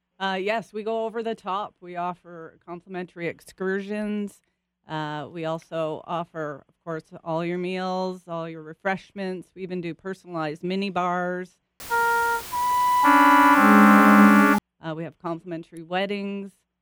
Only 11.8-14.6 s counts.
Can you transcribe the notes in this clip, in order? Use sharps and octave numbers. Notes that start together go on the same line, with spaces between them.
A#4
B5
C#4 D4
G#3 C4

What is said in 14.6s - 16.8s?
Uh, we have complimentary weddings,